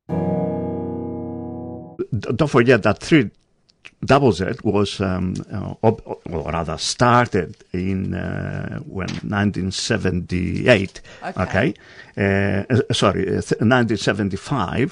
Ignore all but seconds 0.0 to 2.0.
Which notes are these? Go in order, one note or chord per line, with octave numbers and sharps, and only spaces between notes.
F#2 B2 E3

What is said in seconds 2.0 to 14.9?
don't forget that three double Z was, um, uh, ob- or rather, started in uh, when 1978. Okay. Uh, uh, sorry, uh, th- 1975,